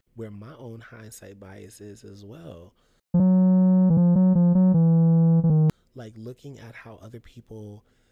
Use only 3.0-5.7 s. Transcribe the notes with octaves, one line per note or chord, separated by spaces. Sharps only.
F3
F#3
E3
F3
F#3
F3
F#3
E3
E3
D#3